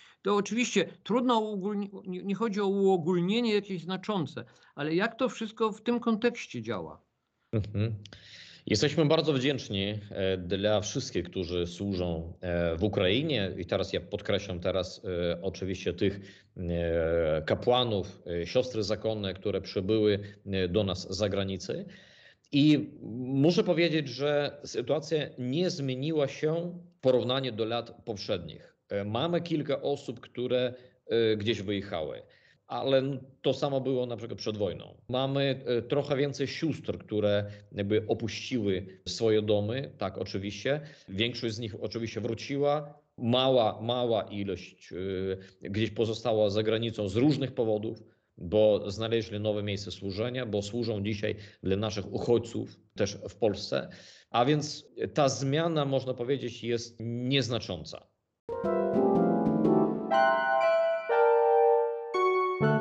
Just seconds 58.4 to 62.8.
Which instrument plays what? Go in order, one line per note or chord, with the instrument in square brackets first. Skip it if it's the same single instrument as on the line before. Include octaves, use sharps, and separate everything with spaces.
[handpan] A#4 C5
G3 F4 B4 E5
G3 A3 C4 C#4 G4 G#4
F3 C#4 E4 G#4 B4 F5
D#3 G3 A3 C#4 D#4
E4 F#4 G4 A4
[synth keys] E5 G5 A#5 C6 F#6
E5 F#6 D7
A#4 D5 G5 A5
F#4 C#6 C#7
D3 A3 A4 F#6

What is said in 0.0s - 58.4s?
to oczywiście trudno, nie, nie chodzi o uogólnienie jakieś znaczące, ale jak to wszystko w tym kontekście działa? Mhm. Jesteśmy bardzo wdzięczni e, dla wszystkich, którzy służą e, w Ukrainie i teraz ja podkreślam teraz e, oczywiście tych kapłanów, siostry zakonne, które przybyły do nas z zagranicy. I muszę powiedzieć, że sytuacja nie zmieniła się w porównaniu do lat poprzednich. E, mamy kilka osób, które e, gdzieś wyjechały, ale to samo było na przykład przed wojną. Mamy e, trochę więcej sióstr, które jakby opuściły swoje domy, tak oczywiście. Większość z nich oczywiście wróciła. Mała, mała ilość gdzieś pozostała za granicą z różnych powodów bo znaleźli nowe miejsce służenia, bo służą dzisiaj dla naszych uchodźców też w Polsce. A więc ta zmiana, można powiedzieć, jest nieznacząca.